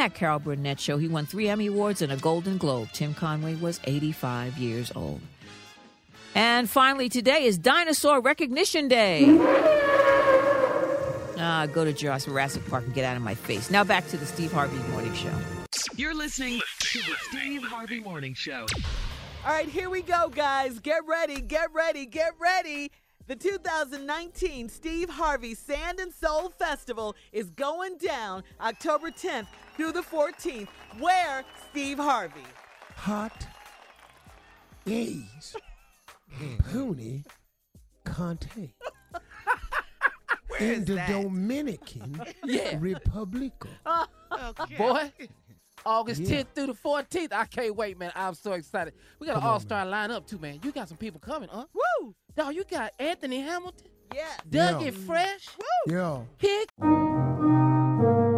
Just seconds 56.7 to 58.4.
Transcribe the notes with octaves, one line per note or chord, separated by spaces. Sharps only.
G1 D#4
F1 C3
C3 D#4
G#2 A#3